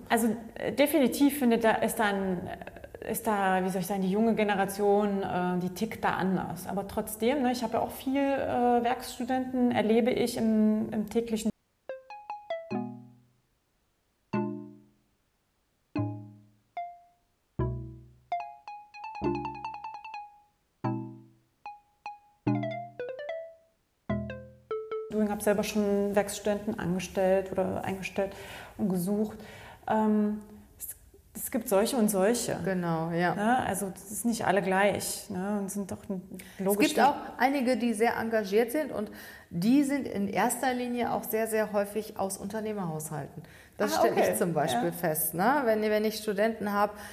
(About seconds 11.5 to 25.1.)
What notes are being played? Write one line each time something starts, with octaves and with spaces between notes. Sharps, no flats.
C5
G#5
G#5
E5
B2 G#3 B3 G#5
B2 G#3 D4 F4 A5
A2 G#3 D4 G#5
F5
C2 B2 A3 E4
F5
G#5
G#5
G#5
A5
G#5
C2 C3 G#3 D4 F4 A5
G#5
A5
G#5
A5
G#5
A5
G#5
A5
G#5
B2 G#3 C4 E4 A5
G#5
G#5
B2 G#3 D4 G#5
F5
E5
F5
B4
C5
D5
E5
E2 B2 G#3 E5
C5
A4
A4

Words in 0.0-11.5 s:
Also äh, definitiv findet da ist dann ist da, wie soll ich sagen, die junge Generation, äh, die tickt da anders. Aber trotzdem, ne, ich habe ja auch viel äh, Werkstudenten, erlebe ich im, im täglichen